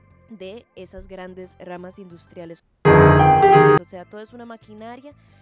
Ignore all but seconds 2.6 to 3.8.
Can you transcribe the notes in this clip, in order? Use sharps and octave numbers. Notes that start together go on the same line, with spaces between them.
G1 F2 D#3 G#4
G5
G4
D#3 G#4